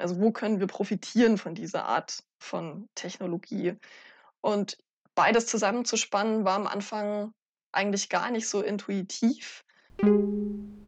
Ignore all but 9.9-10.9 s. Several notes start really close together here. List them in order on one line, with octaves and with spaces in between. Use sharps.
G4 G#3 G#4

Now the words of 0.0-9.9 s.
Also wo können wir profitieren von dieser Art von Technologie? Und beides zusammenzuspannen war am Anfang eigentlich gar nicht so intuitiv.